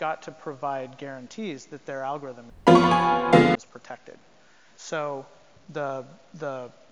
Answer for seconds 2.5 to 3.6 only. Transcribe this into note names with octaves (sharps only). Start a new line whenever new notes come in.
F3 B3 F4 B5
C#6
B5
G#5
D3 F3 G#3 B3 F5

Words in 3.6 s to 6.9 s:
is protected. So the, the